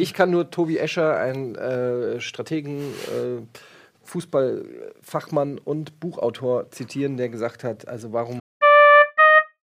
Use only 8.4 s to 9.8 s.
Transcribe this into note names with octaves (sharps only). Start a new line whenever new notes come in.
D5
D#5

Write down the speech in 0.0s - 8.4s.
Ich kann nur Tobi Escher, ein äh, Strategen, äh, Fußballfachmann und Buchautor zitieren, der gesagt hat, also warum...